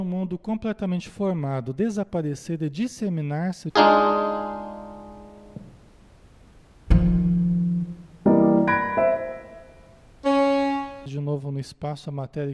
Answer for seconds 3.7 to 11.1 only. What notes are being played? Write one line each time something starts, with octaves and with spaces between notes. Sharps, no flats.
G#3 D4 D#4 F4 G#4
D#3 F3
E3 G3 A#3 D5 D#5
B5 F#6 G#6 A#6 D7
C5 E5
C#4